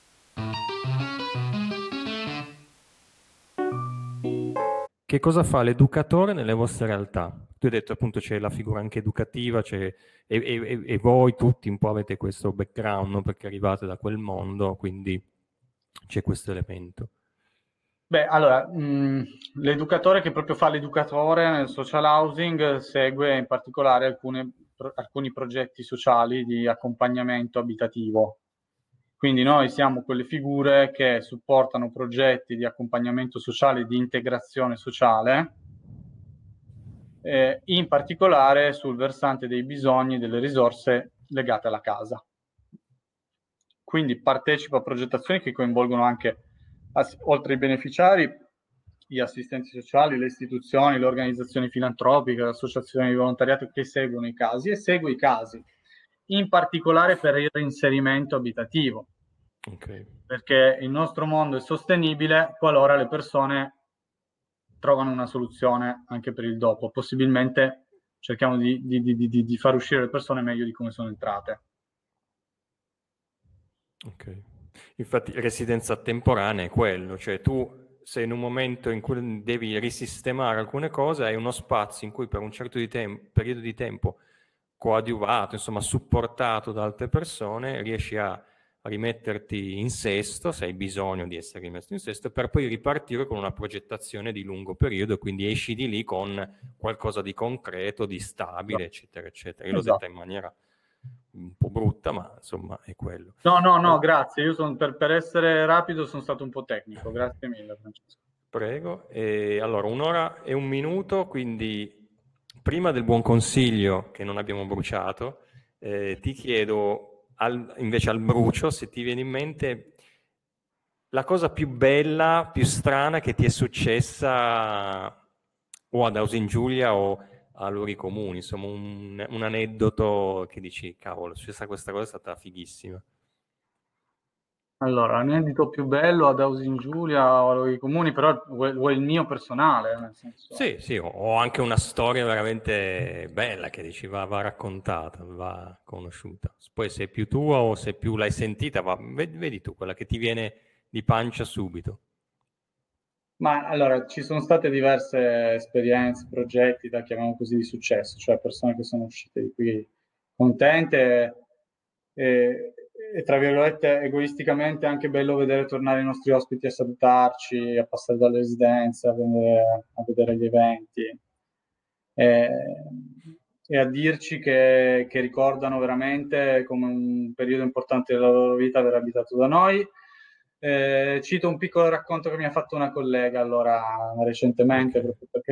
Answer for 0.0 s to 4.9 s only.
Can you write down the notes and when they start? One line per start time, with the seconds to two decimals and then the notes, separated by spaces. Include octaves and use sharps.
0.38 A2
0.54 A#5
0.69 G4
0.84 C3
1.00 C#4
1.20 B4
1.35 B2
1.53 G#3
1.71 G4
1.93 C#4
2.06 A3
2.27 D3
3.58 D4 F#4
3.72 B2 D6
4.24 B3 D#4 F#4
4.56 A4 C5 C#5 G#5